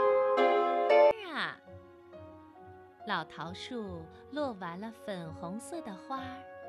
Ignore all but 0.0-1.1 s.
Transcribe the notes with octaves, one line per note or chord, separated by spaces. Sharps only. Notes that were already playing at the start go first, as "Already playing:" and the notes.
Already playing: C4 G#4 C5 G#5
C4 F4 G#4 D5
F4 A4 D5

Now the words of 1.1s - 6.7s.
啊！老桃树落完了粉红色的花，